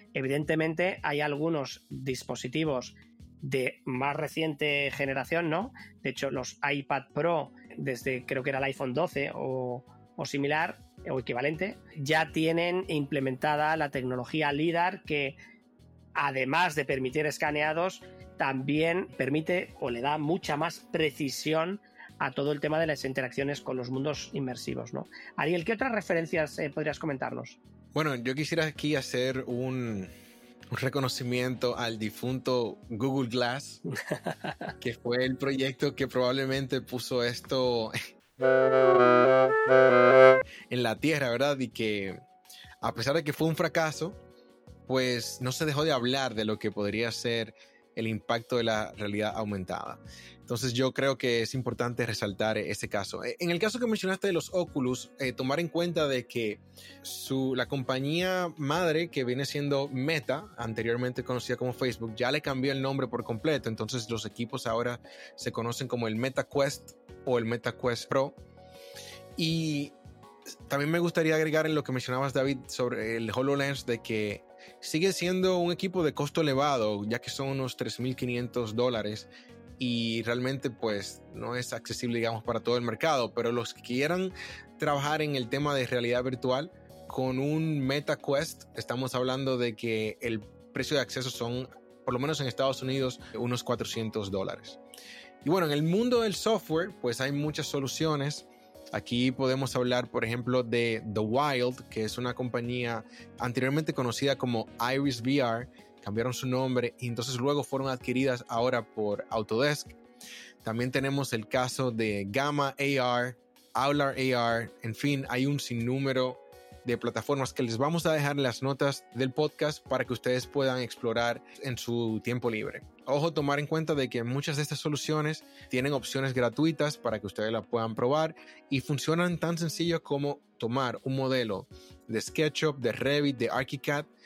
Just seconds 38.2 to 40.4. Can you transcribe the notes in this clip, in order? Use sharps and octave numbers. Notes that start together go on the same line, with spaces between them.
C3 B4
A4
C3
F#4
C3
B2
E4
C3 G4
A4
C3 B4
B2 C5
C3